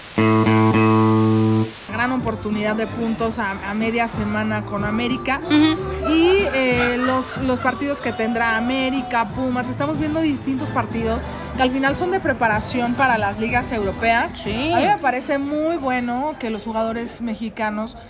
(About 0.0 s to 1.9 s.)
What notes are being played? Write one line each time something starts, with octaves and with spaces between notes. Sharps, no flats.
A2
A2
A2